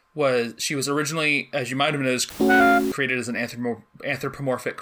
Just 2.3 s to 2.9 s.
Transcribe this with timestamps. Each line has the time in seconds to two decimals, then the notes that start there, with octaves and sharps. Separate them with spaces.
2.40 A3 C#4 F#4
2.49 F#5
2.60 F5